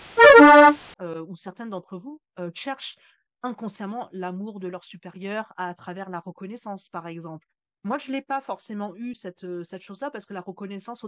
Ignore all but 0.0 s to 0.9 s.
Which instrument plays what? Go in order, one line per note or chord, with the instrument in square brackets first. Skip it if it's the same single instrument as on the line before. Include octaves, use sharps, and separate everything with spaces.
[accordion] A#4
D5
C#5
A#4
D4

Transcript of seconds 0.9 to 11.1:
ou certaines d'entre vous cherchent inconsciemment l'amour de leur supérieur à travers la reconnaissance, par exemple. Moi, je l'ai pas forcément eu cette euh, cette chose-là parce que la reconnaissance au